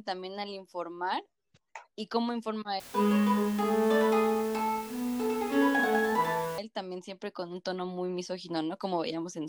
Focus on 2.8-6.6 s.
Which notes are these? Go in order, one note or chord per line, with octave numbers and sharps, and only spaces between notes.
G#3 B4
C#5
B4
A3 G#4
D5
B4
G#4
A4
B3
A4
A4
G#4
C#4 A4
B4
G#5
A3 F#5
G#5
A5
E3 B5
A5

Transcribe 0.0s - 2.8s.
también al informar y cómo informa